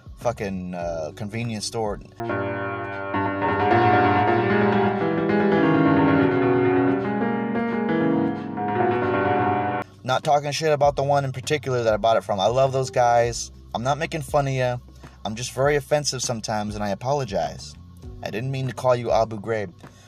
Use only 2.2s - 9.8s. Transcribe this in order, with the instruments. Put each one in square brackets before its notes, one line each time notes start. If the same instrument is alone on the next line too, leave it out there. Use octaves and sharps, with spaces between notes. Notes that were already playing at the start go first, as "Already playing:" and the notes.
Already playing: [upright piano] A#2
G2
G2
G2
E2
G2
G#2
A#2
G#2
G2
G2
G#2
A#2
G3
G#3
G3
G3
G3
E3
G3
G#3
G3
E3
C#3
D#3
C#3
G2
E2
G2
B2
C#3
B2
B2
C#3
B2
G3
G#3
A#3
A#3
G#3
E3
C#3
G#2
G#2
G#2
B2
A#2
B2
G2
G2
G#2
G2
G#2